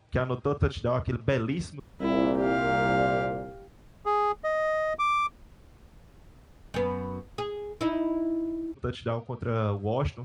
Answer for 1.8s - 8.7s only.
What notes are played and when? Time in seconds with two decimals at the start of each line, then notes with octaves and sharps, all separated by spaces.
2.01 C2 A#2 E4
2.39 G4 F5
4.06 G#4
4.44 D#5
4.99 D6
6.74 F#2 B3
7.38 G#4
7.81 D#4 E4